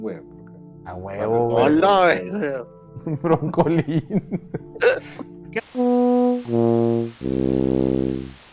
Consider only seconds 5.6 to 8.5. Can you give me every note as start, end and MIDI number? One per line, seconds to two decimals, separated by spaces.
5.77 6.37 59
6.48 7.05 46
7.23 8.33 36